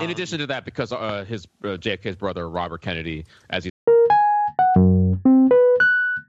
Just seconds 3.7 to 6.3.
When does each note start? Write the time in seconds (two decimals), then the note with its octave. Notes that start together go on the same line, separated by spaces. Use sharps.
3.87 A#4
4.10 G#5
4.59 F#5
4.76 F#2
5.25 C4
5.51 B4
5.80 F#6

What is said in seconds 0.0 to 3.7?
In um, addition to that, because uh, his uh, JFK's brother Robert Kennedy, as the